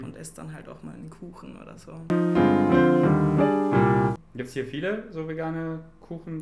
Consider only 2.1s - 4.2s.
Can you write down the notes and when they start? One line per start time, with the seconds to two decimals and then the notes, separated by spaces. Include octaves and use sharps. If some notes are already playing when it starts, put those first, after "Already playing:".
Already playing: F3 D#4
2.35 G2 D3 G#3 C4 F4
2.69 D3 F3 C4 F4 C5
3.03 D#2 D3 G3
3.37 G3 D4 G#4 D5
3.72 C2 A#2 G3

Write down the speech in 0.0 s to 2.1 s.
und esse dann halt auch mal einen Kuchen oder so.